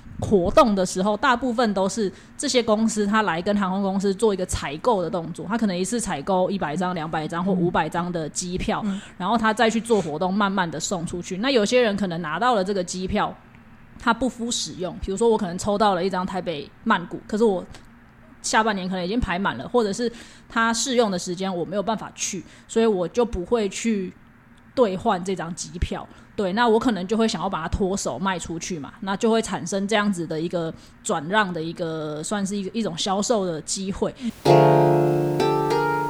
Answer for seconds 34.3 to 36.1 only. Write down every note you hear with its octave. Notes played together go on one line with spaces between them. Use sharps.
D3 F3 A3 G#4 A#4
G4 A4
G#4 A#4